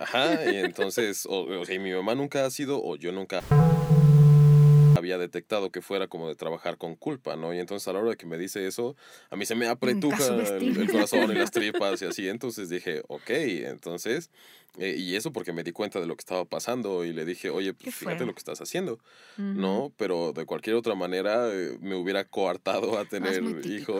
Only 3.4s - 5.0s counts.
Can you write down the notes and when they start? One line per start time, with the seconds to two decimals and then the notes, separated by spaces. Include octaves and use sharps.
3.51 D3
3.60 E3
3.90 D3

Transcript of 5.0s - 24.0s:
había detectado que fuera como de trabajar con culpa, ¿no? Y entonces a la hora que me dice eso, a mí se me apretuja el, el corazón y las tripas y así. Entonces dije, ok, entonces, eh, y eso porque me di cuenta de lo que estaba pasando y le dije, oye, pues fíjate lo que estás haciendo, ¿no? Pero de cualquier otra manera eh, me hubiera coartado a es tener típico.